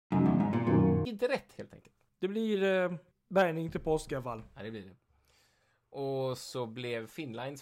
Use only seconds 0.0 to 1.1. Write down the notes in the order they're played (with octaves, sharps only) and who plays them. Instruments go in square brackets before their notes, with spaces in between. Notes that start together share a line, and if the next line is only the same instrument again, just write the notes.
[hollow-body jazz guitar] F#2 [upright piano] C#3 G#3 D#4 F#4
[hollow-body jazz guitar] E2
G#2
A#2
[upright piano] F#2 D#3 A#3 D#4 [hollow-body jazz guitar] A#2